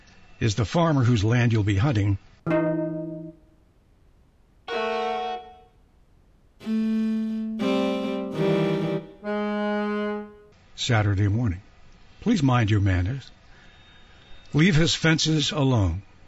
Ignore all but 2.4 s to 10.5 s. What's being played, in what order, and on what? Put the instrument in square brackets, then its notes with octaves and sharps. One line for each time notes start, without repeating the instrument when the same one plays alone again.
[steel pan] E3 D#4
[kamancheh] A3 A#4 [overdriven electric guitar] F#4
[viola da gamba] A3
G3 C4
D#3 E3 G3
[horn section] G#3